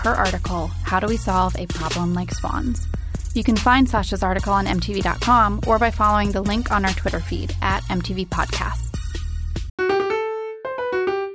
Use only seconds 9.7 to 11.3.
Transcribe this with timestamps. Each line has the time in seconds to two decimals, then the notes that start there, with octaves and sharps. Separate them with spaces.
9.79 F#4
9.89 G4
10.00 G4
10.10 A4
10.65 C5
10.78 B4
10.92 F#4
11.07 G4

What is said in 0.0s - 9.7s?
her article, How Do We Solve a Problem Like Swans? You can find Sasha's article on MTV.com or by following the link on our Twitter feed at MTV Podcasts.